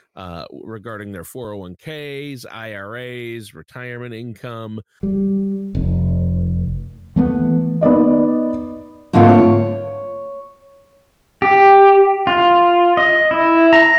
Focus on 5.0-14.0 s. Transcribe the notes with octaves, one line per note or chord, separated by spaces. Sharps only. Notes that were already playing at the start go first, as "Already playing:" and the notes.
G3
F1
E3 A3 B3
B3 D#4 D5 D#5
G#2 D3 A3 A#3 C4 F4
C#5
G4
F4
D#5
E4
A#5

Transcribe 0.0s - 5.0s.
uh regarding their 401ks iras retirement income